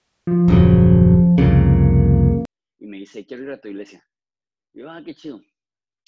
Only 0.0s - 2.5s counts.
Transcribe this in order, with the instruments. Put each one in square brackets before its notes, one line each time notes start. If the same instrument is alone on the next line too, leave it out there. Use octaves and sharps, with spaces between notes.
[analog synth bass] F3
[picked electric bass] D#1 F#2 C#3
[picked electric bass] C2 F2 C#3 [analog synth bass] A#3